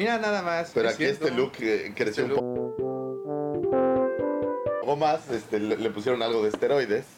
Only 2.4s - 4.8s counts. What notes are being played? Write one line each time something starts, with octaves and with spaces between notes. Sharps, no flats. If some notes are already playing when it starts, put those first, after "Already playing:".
Already playing: B2
A4
C3 G4
D3
F4
G4
C4 A4
C5
D4 B4
B4
D5